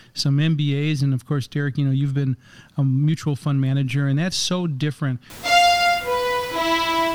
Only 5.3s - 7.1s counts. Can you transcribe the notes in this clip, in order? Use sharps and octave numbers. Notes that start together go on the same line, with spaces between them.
F5
B4
E4